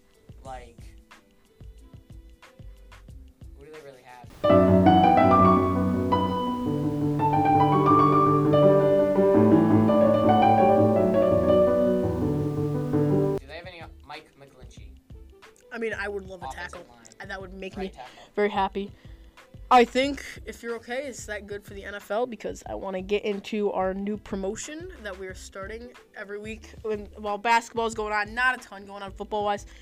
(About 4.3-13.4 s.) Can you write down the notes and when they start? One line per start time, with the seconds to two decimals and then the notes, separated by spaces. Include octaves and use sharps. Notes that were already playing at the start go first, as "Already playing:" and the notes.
4.44 D5
4.50 F#2 E5
4.68 F#2
4.86 E3 F#5
5.03 B3 G5
5.17 F#2 E5
5.31 D6
5.39 F#2
5.45 C#6
5.57 F#2
5.75 B3
5.94 F#2
6.12 B3 B5
6.29 B3
6.47 B3
6.66 D3
6.83 D3
7.01 D3
7.19 D3 A5
7.33 G5
7.36 D3
7.45 G5
7.55 D3
7.60 B5
7.72 G3 C#6
7.86 D3 D6
7.99 C#6
8.09 G3 D6
8.26 D3
8.45 D3
8.53 D5
8.62 G3
8.80 D4
8.98 D4
9.15 G3
9.34 A2
9.52 E3
9.70 A2
9.88 D4 D5
10.01 D4 C#5
10.14 D5
10.24 A2
10.29 F#5
10.42 A2 G5
10.58 G3 C#5
10.69 D5
10.78 A2
10.96 F#3 E5
11.13 F#3 C#5
11.22 D5
11.31 E2
11.43 C#5
11.48 F#3 D5
11.67 B3
11.85 F#3
12.03 E2
12.21 D3
12.38 D3
12.57 D3
12.74 B3
12.93 D3
13.10 G3